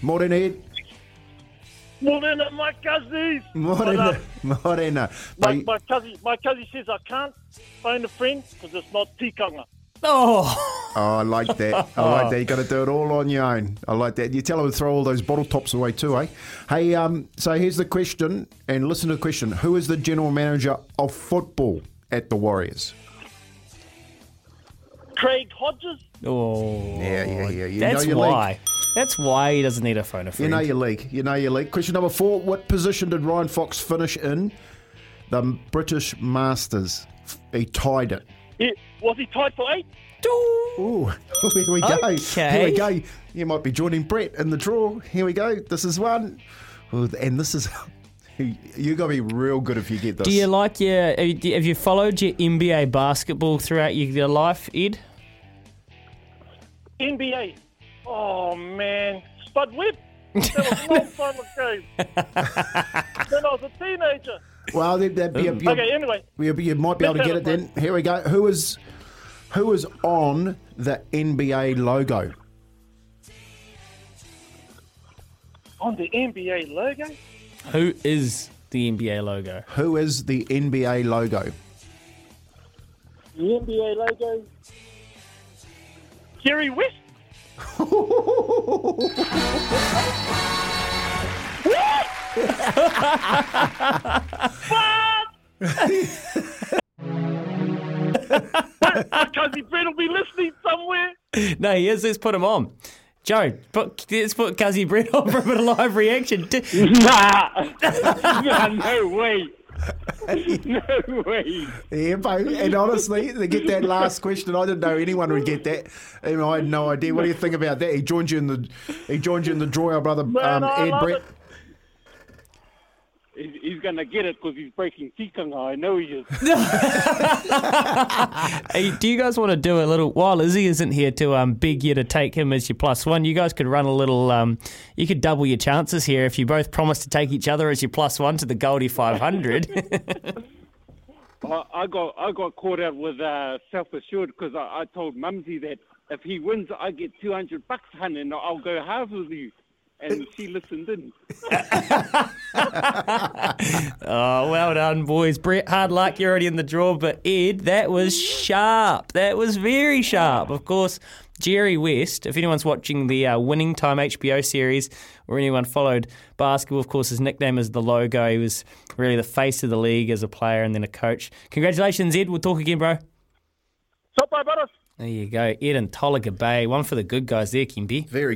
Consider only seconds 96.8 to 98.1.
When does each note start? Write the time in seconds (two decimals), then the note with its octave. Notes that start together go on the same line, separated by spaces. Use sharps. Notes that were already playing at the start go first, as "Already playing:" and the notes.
96.97 C#3 E3
97.37 D#3 F#3
97.78 D#3 F#3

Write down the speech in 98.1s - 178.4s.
cousin Brett will be listening somewhere. No, he is. Let's put him on. Joe, put, let's put Cuzzy Brett on for a bit of live reaction. Nah. nah, no way. No way. Yeah, but, and honestly, to get that last question, I didn't know anyone would get that. And I had no idea. What do you think about that? He joined you in the he joined you in the draw, our brother Man, um, Ed Brett. it. He's, to get it because he's breaking tikanga. I know he is. Hey, do you guys want to do a little while Izzy isn't here to um beg you to take him as your plus one? You guys could run a little um you could double your chances here if you both promise to take each other as your plus one to the Goldie five hundred. I, I got I got caught out with uh, self assured because I, I told Mumsy that if he wins, I get two hundred bucks, hun, and I'll go halves with you. And she listened in. oh, well done, boys. Brett, hard luck. You're already in the draw. But Ed, that was sharp. That was very sharp. Of course, Jerry West, if anyone's watching the uh, Winning Time HBO series or anyone followed basketball, of course, his nickname is the logo. He was really the face of the league as a player and then a coach. Congratulations, Ed. We'll talk again, bro. Stop by, brothers. There you go. Ed and Tolaga Bay. One for the good guys there, Kimby. Very